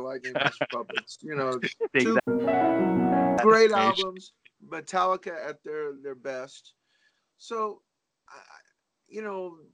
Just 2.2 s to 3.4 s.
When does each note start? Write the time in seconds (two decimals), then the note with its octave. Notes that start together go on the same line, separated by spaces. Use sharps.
2.27 B2 A#4
2.44 C#4 E5
2.53 F#5
2.61 E4
2.79 F#3
2.96 B2
3.12 C#4